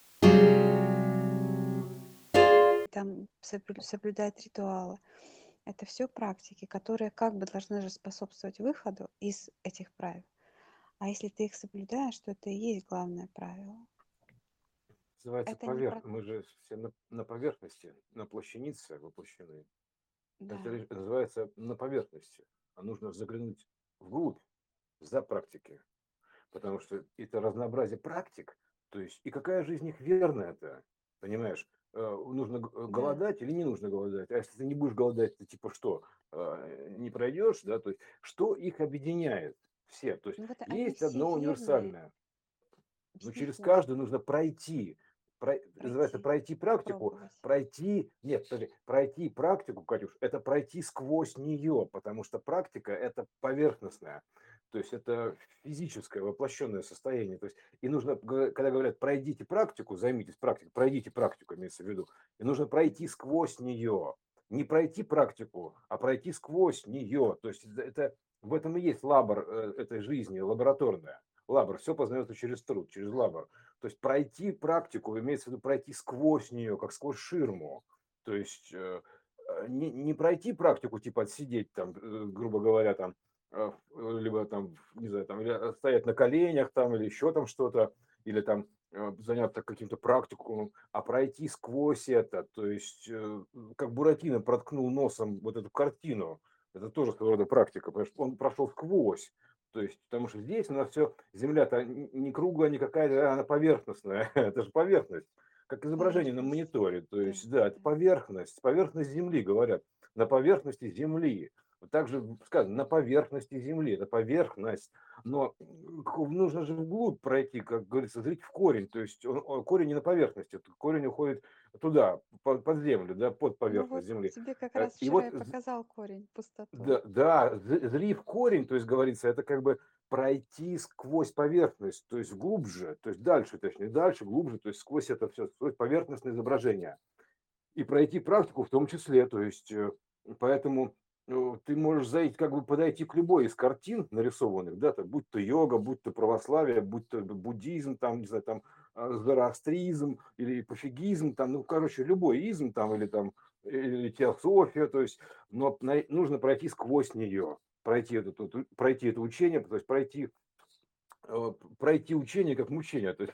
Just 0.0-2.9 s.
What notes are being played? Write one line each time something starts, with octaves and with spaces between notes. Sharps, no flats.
C3 F#3 G3 F4 G#4
F4 G#4 C5 D5 F5